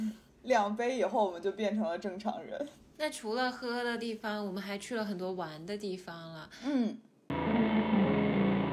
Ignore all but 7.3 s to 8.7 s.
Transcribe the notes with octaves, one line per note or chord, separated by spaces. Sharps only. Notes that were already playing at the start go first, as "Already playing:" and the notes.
Already playing: E2 C#3
A3
A#3
A3
A3
G3
E2 C#3 G#3
G3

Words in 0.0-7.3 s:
两杯以后我们就变成了正常人。那除了喝的地方，我们还去了很多玩的地方了。嗯，